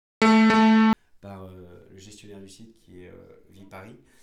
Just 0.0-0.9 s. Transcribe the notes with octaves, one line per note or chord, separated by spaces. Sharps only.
A3
A3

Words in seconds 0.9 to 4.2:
par le gestionnaire du site qui est Vie Paris,